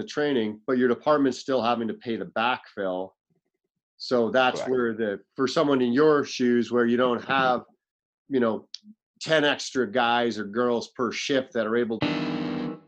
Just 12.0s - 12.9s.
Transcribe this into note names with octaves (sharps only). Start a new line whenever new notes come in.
D#3 E3 G3 B3 D4 F4 G#4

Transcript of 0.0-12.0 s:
the training, but your department's still having to pay the backfill. So that's Correct. where the for someone in your shoes where you don't have, you know, 10 extra guys or girls per shift that are able